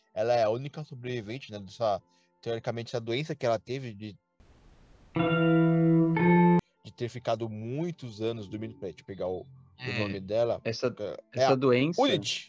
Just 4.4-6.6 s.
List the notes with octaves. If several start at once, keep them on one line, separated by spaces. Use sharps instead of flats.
E3 F5
F3 A4